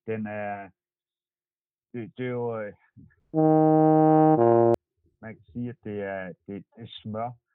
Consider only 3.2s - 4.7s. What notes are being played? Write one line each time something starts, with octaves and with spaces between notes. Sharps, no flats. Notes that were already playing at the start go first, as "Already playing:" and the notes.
D#3
A#2